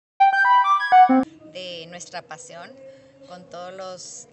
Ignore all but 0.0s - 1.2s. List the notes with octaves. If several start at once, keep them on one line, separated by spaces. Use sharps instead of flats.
G5
G6
B5
D6
G#6
F#5
C4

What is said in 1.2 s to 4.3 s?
de nuestra pasión con todos los...